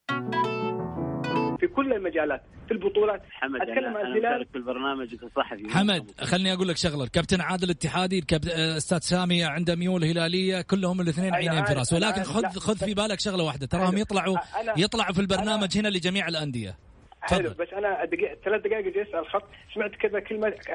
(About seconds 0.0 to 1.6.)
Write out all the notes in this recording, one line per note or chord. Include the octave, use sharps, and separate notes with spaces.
B2 C#4
F#3 A3
E4
B2 A4
F#3 A3
E2
C#3 E3 B3 E4
E2
B4
C#3 E3 B3 E4
A4